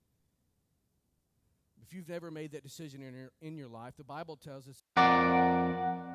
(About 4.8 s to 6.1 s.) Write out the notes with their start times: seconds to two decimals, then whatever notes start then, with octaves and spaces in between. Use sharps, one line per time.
4.97 F2 A#4 D5 F#5